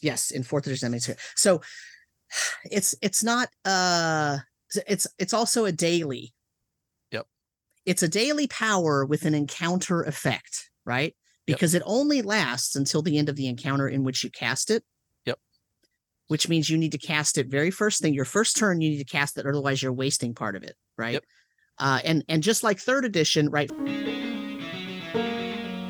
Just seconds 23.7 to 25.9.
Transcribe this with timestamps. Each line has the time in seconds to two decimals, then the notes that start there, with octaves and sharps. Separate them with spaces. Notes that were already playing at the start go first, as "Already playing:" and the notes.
Already playing: D#4
23.78 C#4
23.88 G#3
24.06 G#3 B3
24.22 A#3
24.33 G#3
24.60 E3
24.73 F#3
24.88 F#3
25.01 E3
25.14 F#3 A#3
25.26 G#3
25.38 F#3
25.51 G#3
25.64 F#3